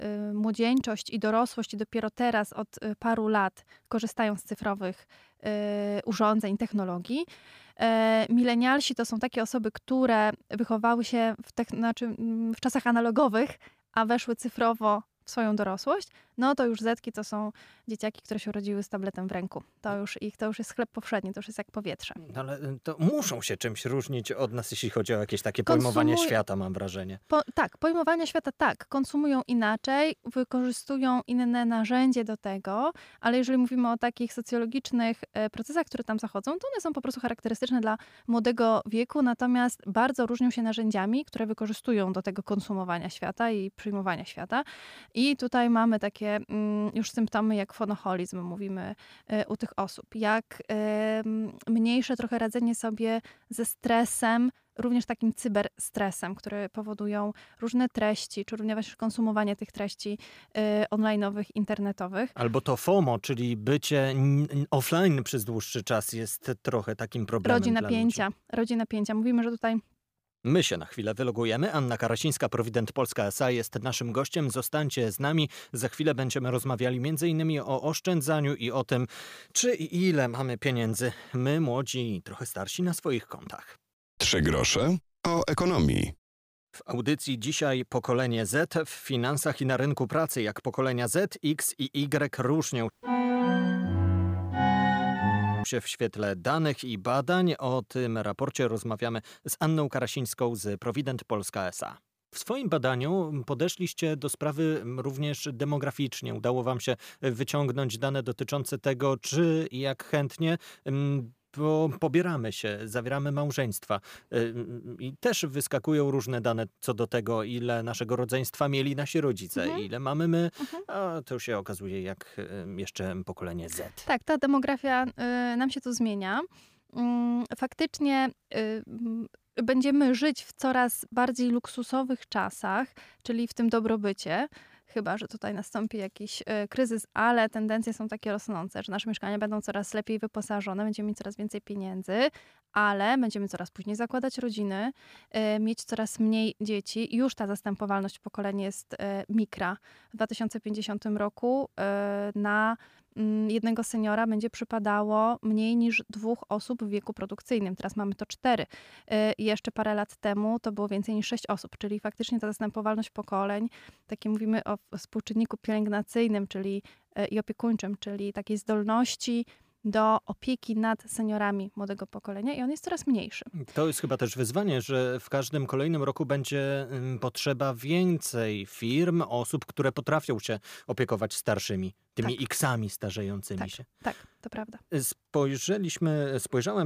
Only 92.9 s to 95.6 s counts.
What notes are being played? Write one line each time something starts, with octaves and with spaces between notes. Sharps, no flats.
A#3 B3 B4 G5
F#3 G6
F#2 E3
C3 G3 F#5 G#5 A#6
G#2 A5